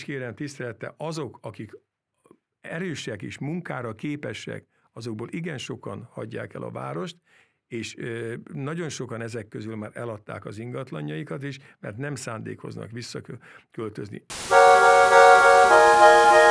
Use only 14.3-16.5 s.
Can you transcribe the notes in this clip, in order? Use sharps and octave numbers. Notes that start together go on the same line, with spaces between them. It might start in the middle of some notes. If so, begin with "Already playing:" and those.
G4 A#4 C#5 F#5
G4 A#4 C#5 F#5
G4 A#4 C#5 F#5
G4 A#4 C#5 F#5
F4 A#4 D#5 G#5
F4 A#4 D#5 G#5
F4 A#4 D#5 G#5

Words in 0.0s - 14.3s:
kérem tisztelete azok, akik erősek és munkára képesek, azokból igen sokan hagyják el a várost, és nagyon sokan ezek közül már eladták az ingatlanjaikat is, mert nem szándékoznak visszaköltözni.